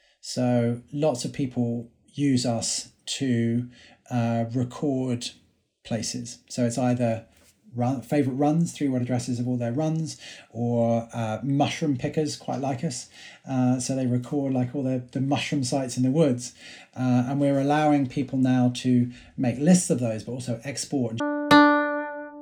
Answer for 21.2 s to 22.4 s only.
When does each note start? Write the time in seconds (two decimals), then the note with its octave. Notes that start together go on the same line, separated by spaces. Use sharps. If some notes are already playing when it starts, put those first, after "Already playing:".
Already playing: D4
21.51 D4